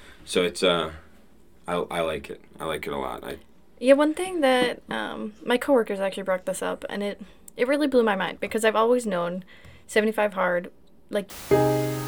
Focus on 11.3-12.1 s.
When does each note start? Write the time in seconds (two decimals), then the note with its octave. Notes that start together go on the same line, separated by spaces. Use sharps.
11.51 C3 D#4 G#4